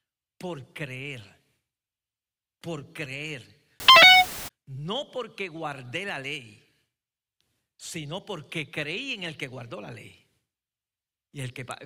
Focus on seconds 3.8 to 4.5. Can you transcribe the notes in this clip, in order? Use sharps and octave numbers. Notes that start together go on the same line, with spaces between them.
C6
E5
F#5